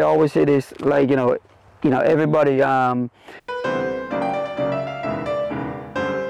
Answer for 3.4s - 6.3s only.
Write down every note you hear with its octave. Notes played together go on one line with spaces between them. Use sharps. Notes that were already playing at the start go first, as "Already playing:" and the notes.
B4
D2 C3 E3 G3 B3 C5
C#2 C#3 F#3 A#3 D5
G5
D5
D5
C#2 C#3 F#3 A#3 D5
E5
F5
E1 D#2 C#3 E3 G#3 E5
D5
E1 D#2 C#3 E3 G#3
F#2 D3 G3 C5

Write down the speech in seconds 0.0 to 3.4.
always say this like you know you know everybody um